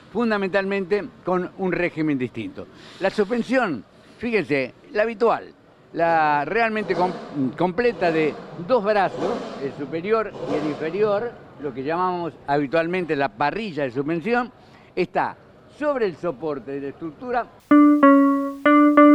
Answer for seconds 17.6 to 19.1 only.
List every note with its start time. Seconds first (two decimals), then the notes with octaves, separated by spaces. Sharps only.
17.71 D4
18.03 C#4
18.66 D4
18.97 D4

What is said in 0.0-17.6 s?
fundamentalmente con un régimen distinto. La suspensión, fíjense, la habitual, la realmente completa de dos brazos, el superior y el inferior, lo que llamamos habitualmente la parrilla de suspensión, está sobre el soporte de la estructura,